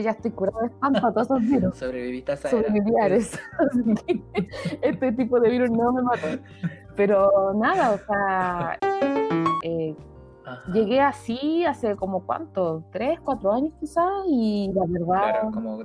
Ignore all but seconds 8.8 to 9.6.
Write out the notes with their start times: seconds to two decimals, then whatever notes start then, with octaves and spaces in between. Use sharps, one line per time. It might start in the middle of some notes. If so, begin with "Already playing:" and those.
8.82 G4
9.02 C#4
9.16 A4
9.30 E3
9.46 C#6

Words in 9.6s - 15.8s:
Eh, Llegué así hace como cuánto, tres, cuatro años quizás, y la verdad... Claro, como